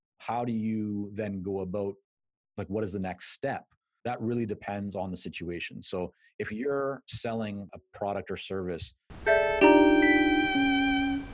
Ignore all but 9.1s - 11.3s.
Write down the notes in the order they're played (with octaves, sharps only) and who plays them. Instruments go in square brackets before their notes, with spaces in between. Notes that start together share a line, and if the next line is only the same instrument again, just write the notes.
[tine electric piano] G#4 [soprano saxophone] A4 [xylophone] D5 E5 G6
[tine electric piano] D4 D#4 F4 [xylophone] G4 D5 A#5 [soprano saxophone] G5
[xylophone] B6
[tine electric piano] C#4